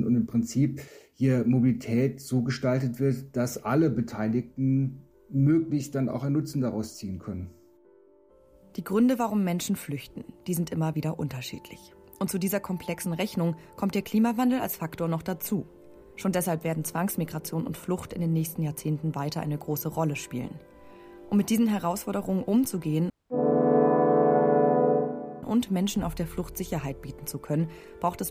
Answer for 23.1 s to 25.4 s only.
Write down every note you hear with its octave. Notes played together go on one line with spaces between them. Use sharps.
E2 D3 A3 B3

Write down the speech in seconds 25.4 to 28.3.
und Menschen auf der Flucht Sicherheit bieten zu können, braucht es